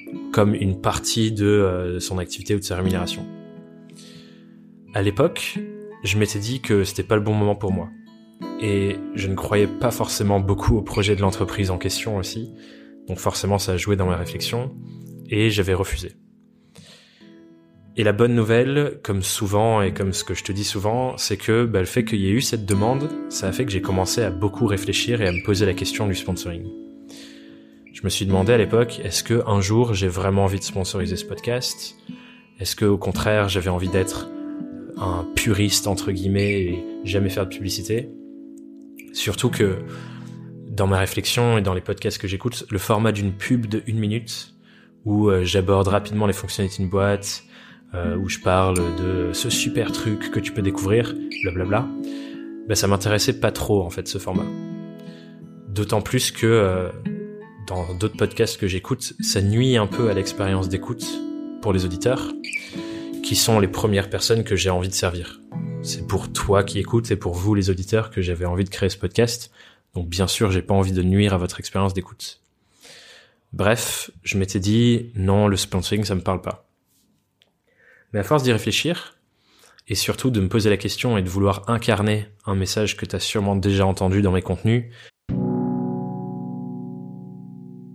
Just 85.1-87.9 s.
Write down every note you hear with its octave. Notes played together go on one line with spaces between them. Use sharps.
B2 D3 F#3 B3 C#4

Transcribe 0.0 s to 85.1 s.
comme une partie de euh, son activité ou de sa rémunération. À l'époque, je m'étais dit que c'était pas le bon moment pour moi. Et je ne croyais pas forcément beaucoup au projet de l'entreprise en question aussi, donc forcément ça a joué dans ma réflexion, et j'avais refusé. Et la bonne nouvelle, comme souvent et comme ce que je te dis souvent, c'est que bah, le fait qu'il y ait eu cette demande, ça a fait que j'ai commencé à beaucoup réfléchir et à me poser la question du sponsoring. Je me suis demandé à l'époque, est-ce que un jour j'ai vraiment envie de sponsoriser ce podcast? Est-ce que au contraire j'avais envie d'être un puriste entre guillemets et jamais faire de publicité? Surtout que dans ma réflexion et dans les podcasts que j'écoute, le format d'une pub de une minute où euh, j'aborde rapidement les fonctionnalités d'une boîte, euh, où je parle de ce super truc que tu peux découvrir, blablabla, ben ça m'intéressait pas trop en fait ce format. D'autant plus que euh, dans d'autres podcasts que j'écoute, ça nuit un peu à l'expérience d'écoute pour les auditeurs, qui sont les premières personnes que j'ai envie de servir. C'est pour toi qui écoutes et pour vous les auditeurs que j'avais envie de créer ce podcast donc bien sûr, j'ai pas envie de nuire à votre expérience d'écoute. Bref, je m'étais dit non, le sponsoring ça me parle pas. Mais à force d'y réfléchir et surtout de me poser la question et de vouloir incarner un message que tu as sûrement déjà entendu dans mes contenus,